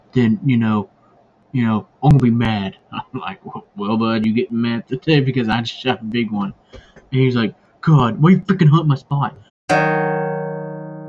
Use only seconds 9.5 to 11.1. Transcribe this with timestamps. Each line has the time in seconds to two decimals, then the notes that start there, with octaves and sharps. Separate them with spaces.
9.69 D#3 F#3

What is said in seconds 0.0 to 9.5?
then you know, you know, I'm gonna be mad. I'm like, well, bud, you getting mad today because I just shot a big one. And he's like, God, why you freaking hunt my spot?